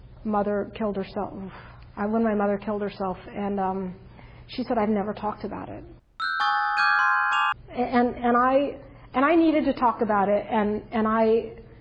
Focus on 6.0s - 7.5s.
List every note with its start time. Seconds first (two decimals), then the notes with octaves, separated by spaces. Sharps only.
6.20 E6 F#6 G6
6.40 G#5 C#6 D#6 A6
6.77 D6 F6 G6 G#6 D#7
6.99 C6
7.31 A5 D6 F7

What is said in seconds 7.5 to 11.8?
and and I and I needed to talk about it, and and I